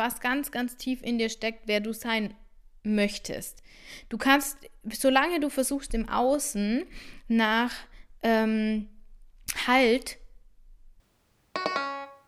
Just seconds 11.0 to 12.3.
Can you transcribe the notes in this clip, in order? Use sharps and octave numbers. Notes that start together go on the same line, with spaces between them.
F#4
F#4
C#4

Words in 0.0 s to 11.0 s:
was ganz, ganz tief in dir steckt, wer du sein möchtest. Du kannst, solange du versuchst im Außen nach ähm, Halt,